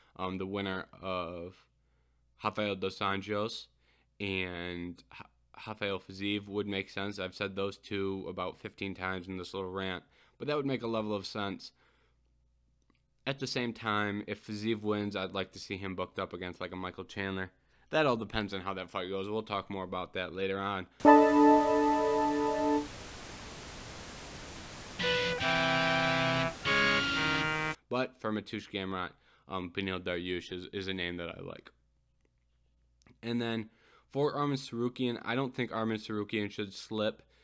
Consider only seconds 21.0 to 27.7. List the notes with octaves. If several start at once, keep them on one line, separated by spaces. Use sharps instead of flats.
D4 A4 D#5 A5 B5
F3 D4 B4
C3 E3 G5
C#3 E3 G#3 C#5 C#6 F6
D#3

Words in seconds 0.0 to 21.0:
um, the winner of Rafael dos Anjos and Rafael Fiziev would make sense. I've said those two about 15 times in this little rant, but that would make a level of sense. At the same time, if Fiziev wins, I'd like to see him booked up against like a Michael Chandler. That all depends on how that fight goes. We'll talk more about that later on.